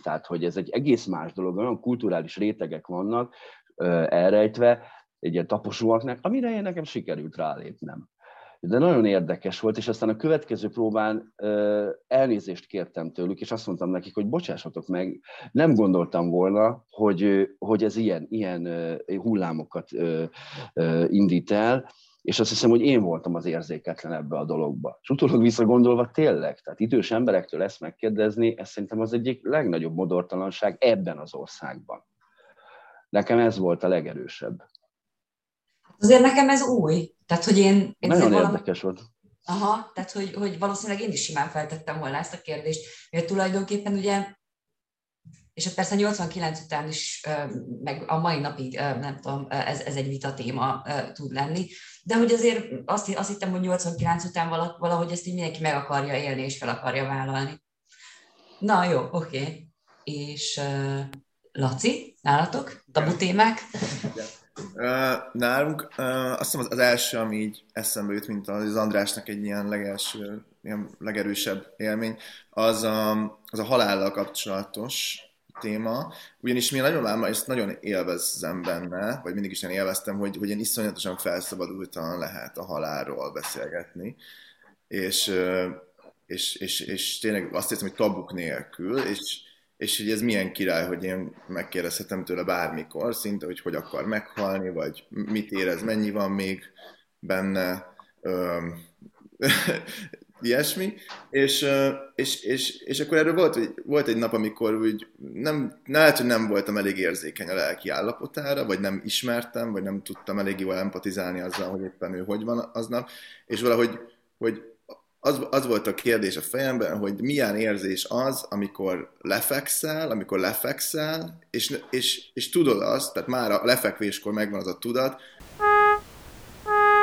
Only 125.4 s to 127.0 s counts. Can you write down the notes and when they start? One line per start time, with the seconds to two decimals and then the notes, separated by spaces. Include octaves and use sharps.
125.61 G#4
126.67 G#4